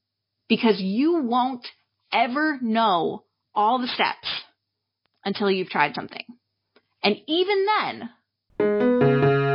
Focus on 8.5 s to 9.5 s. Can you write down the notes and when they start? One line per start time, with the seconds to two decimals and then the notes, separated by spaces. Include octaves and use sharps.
8.60 G#3
8.80 B3
9.01 C#3
9.22 C#3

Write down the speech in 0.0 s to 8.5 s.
Because you won't ever know all the steps until you've tried something. And even then,